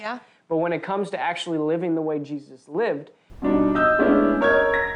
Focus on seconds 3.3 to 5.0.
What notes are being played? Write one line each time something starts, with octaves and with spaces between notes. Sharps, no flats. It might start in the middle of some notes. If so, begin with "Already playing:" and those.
B2 G3 D4 D#4
D#5 E6 G6
G#3 A3 B3 C#4 D4 E4
A#4 C#5 D#5 G#6
A#6